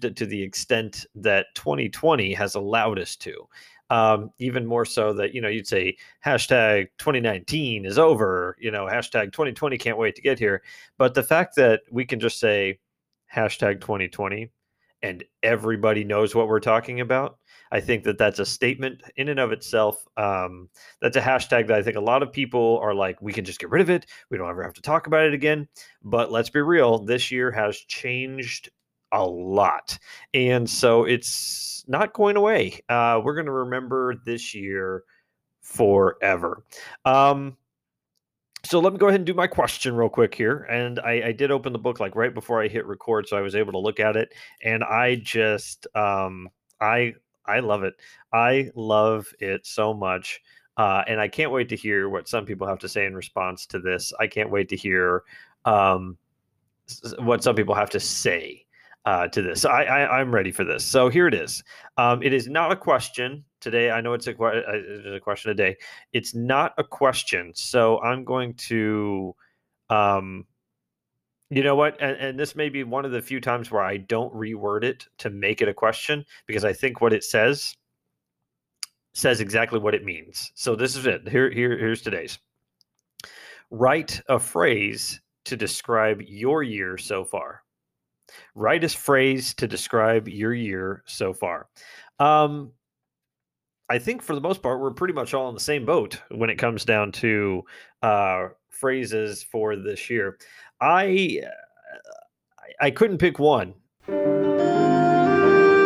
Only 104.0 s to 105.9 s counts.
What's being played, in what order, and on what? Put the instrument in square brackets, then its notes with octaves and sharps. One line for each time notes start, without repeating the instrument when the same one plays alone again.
[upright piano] G3 D4
D3
G3 D4
[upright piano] D#3 [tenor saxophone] F4
[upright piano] G#3 C4
D#3
G#3 C4
[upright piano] G2 [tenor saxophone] G4
[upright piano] F3 A#3 D#4
G2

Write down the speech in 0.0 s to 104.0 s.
it to the extent that 2020 has allowed us to. Um, even more so that you know you'd say hashtag 2019 is over, you know hashtag 2020 can't wait to get here. But the fact that we can just say hashtag 2020 and everybody knows what we're talking about I think that that's a statement in and of itself. Um, that's a hashtag that I think a lot of people are like, we can just get rid of it. We don't ever have to talk about it again. But let's be real, this year has changed a lot. And so it's not going away. Uh, we're going to remember this year forever. Um, so let me go ahead and do my question real quick here. And I, I, did open the book like right before I hit record, so I was able to look at it. And I just, um, I I love it. I love it so much. Uh, and I can't wait to hear what some people have to say in response to this. I can't wait to hear um, what some people have to say uh, to this. So I, I, am ready for this. So here it is. Um, it is not a question today. I know it's a, a question a day. It's not a question. So I'm going to um, you know what? And, and, this may be one of the few times where I don't reword it to make it a question because I think what it says says exactly what it means. So this is it. Here, here, here's today's. Write a phrase to describe your year so far. Write a phrase to describe your year so far. Um, I think for the most part, we're pretty much all in the same boat when it comes down to uh, phrases for this year. I I couldn't pick one.